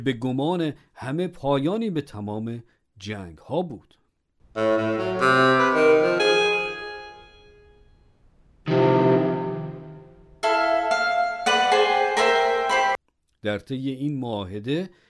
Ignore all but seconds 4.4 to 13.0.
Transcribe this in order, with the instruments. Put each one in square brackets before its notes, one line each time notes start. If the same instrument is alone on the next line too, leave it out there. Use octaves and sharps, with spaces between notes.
[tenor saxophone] A2
A2
F#3
C3
B4
D#3
F3
G#4
[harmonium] C3 [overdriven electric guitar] D#3 F3
[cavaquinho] E4 A4 E5 F5
F5
B4 D5 F#5
G#4 C5 G5
A#4 C5 E5 G5
G4 C5 B5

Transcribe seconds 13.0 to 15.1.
در طی این معاهده